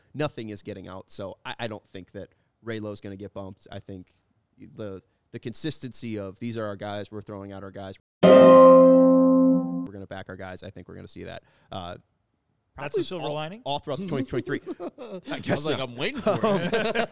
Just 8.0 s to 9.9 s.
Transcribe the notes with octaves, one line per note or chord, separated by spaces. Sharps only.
F3 C4 D#5 E5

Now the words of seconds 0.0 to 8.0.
Nothing is getting out. So I, I don't think that ReyLo's going to get bumped. I think the the consistency of these are our guys. We're throwing out our guys.